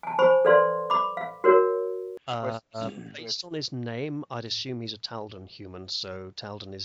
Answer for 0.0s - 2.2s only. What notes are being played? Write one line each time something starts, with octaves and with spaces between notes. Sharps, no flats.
G#5 A5
C5 G#5 B5 C#6
A4 B4 D5 F5 C6
B5 D6
F5
F#4 A#4 C#5